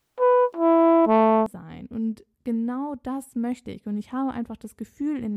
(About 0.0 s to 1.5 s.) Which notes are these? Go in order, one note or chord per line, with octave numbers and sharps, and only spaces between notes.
B4
E4
A3